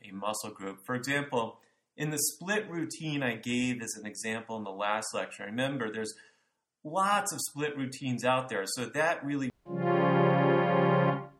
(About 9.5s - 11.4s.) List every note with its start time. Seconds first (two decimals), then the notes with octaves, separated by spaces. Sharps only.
9.68 C#3 F3 G3 C#4 F4